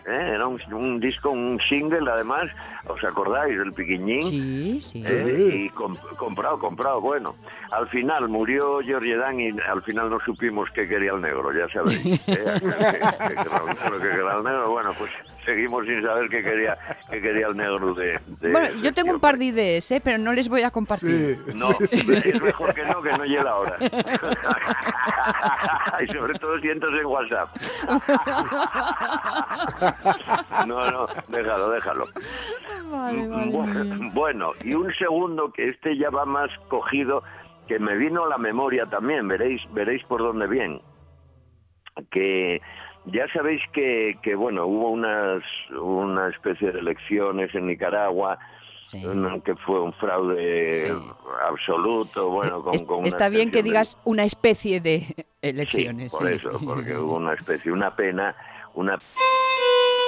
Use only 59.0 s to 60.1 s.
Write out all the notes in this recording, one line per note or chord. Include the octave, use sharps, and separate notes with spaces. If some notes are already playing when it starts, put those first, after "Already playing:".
C5
B4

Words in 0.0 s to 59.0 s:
¿eh? Era un, un disco, un single, además. ¿Os acordáis del piquiñín? Sí, sí. ¿Eh? Y com- comprado, comprado, bueno. Al final murió George Dan y al final no supimos qué quería el negro, ya sabéis. ¿eh? Que, que quería el negro, bueno, pues seguimos sin saber qué quería, qué quería el negro de... de- Bueno, yo tengo un este par de ideas, ¿eh? pero no les voy a compartir. Sí. no, es mejor que no, que no llegue ahora. y sobre todo sientos en WhatsApp. no, no, déjalo, déjalo. Vale, vale. Bueno, y un segundo que este ya va más cogido, que me vino a la memoria también, veréis, veréis por dónde bien. Que ya sabéis que, que bueno, hubo unas, una especie de elecciones en Nicaragua, Sí. un- que fue un fraude Sí. absoluto, bueno, con, está bien que digas una especie de elecciones. Sí, por eso, porque hubo una especie, una pena, una